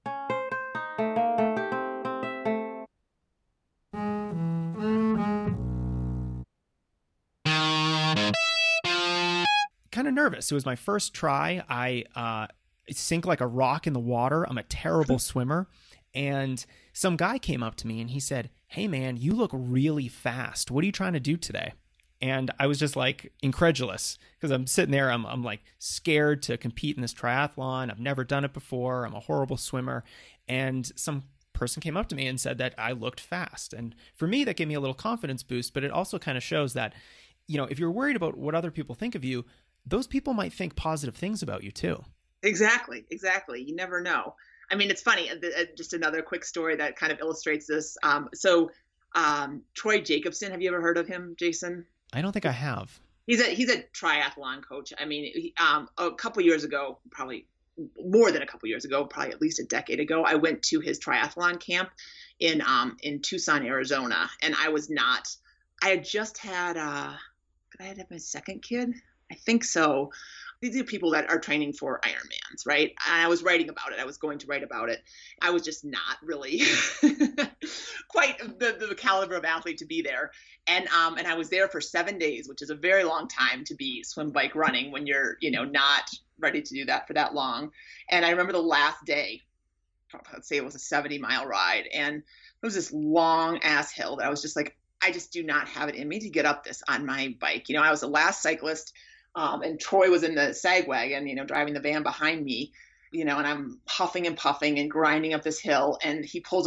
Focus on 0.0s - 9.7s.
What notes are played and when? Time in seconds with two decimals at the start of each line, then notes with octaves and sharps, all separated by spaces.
0.06 C#4
0.30 C5
0.51 C5
0.75 D#4
0.98 A3
1.16 A#3
1.38 A3
1.57 G4
1.72 C4
2.05 C4
2.23 E5
2.45 A3
3.94 G#3
4.35 E3
4.78 A3
5.18 G#3
5.52 B1
7.46 D#3
8.16 G#2
8.34 E5
8.85 F3
9.45 G#5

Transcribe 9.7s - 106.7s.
kind of nervous. It was my first try. I uh, sink like a rock in the water. I'm a terrible swimmer. And some guy came up to me and he said, Hey man, you look really fast. What are you trying to do today? And I was just like incredulous because I'm sitting there, I'm, I'm like scared to compete in this triathlon. I've never done it before. I'm a horrible swimmer. And some person came up to me and said that I looked fast. And for me, that gave me a little confidence boost, but it also kind of shows that, you know, if you're worried about what other people think of you, those people might think positive things about you too. Exactly, exactly. You never know. I mean, it's funny. Uh, uh, just another quick story that kind of illustrates this. Um, so, um, Troy Jacobson, have you ever heard of him, Jason? I don't think I have. He's a he's a triathlon coach. I mean, he, um, a couple years ago, probably more than a couple years ago, probably at least a decade ago, I went to his triathlon camp in um in Tucson, Arizona, and I was not. I had just had uh, I had my second kid? I think so these are people that are training for Ironmans, right? And I was writing about it. I was going to write about it. I was just not really quite the, the caliber of athlete to be there. And um, and I was there for seven days, which is a very long time to be swim, bike, running when you're, you know, not ready to do that for that long. And I remember the last day let's say it was a 70 mile ride, and it was this long ass hill that I was just like, I just do not have it in me to get up this on my bike. You know, I was the last cyclist, um, and Troy was in the sag wagon, you know, driving the van behind me, you know, and I'm huffing and puffing and grinding up this hill, and he pulls